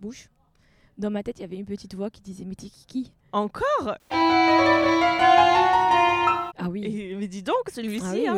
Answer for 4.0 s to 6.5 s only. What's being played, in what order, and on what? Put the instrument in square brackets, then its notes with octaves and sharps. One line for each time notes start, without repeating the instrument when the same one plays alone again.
[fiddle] E4 [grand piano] G5
[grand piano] F#5
D#5
C#5
D5
[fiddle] E4 [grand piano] C#5
[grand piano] F5
[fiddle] F4 [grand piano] F#5
[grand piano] G#5
[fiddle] F#4 [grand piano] A5
[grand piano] A#5
[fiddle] F4 [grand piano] A#5
[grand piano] A#5
E6